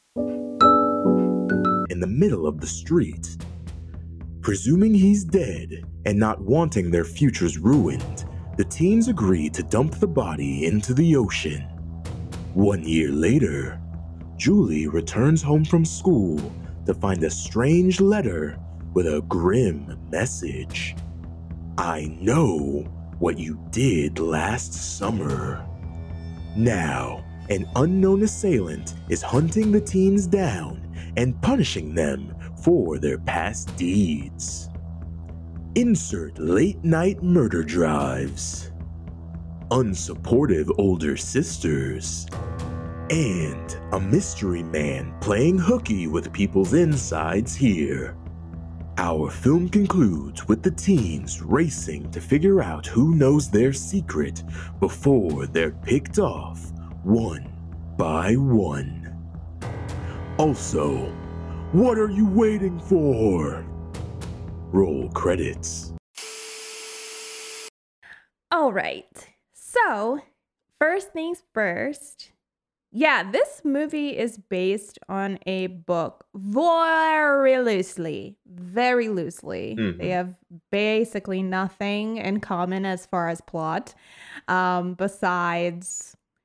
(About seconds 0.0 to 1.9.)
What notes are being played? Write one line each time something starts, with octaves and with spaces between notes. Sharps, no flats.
B3 D4 G#4 D5
B3 D4 G#4 D5 E6
F#3 B3 D4 G#4
F#3 B3 D4 G#4 F#6
E6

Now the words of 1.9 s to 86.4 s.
in the middle of the street. Presuming he's dead and not wanting their futures ruined, the teens agree to dump the body into the ocean. One year later, Julie returns home from school to find a strange letter with a grim message. I know what you did last summer. Now, an unknown assailant is hunting the teens down and punishing them for their past deeds. Insert late night murder drives, unsupportive older sisters, and a mystery man playing hooky with people's insides here. Our film concludes with the teens racing to figure out who knows their secret before they're picked off one by one. Also, what are you waiting for? Roll credits. All right. So, first things first. Yeah, this movie is based on a book very loosely, very loosely. Mhm. They have basically nothing in common as far as plot, um, besides